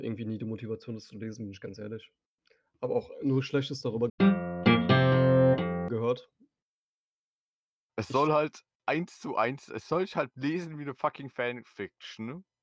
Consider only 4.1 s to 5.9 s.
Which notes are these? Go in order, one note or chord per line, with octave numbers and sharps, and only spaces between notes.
F2 G3
F2 A#2 A#3
C3 C4
F2
F2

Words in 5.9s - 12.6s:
gehört. Es Ich- soll halt eins zu eins, es soll ich halt lesen wie eine fucking Fanfiction.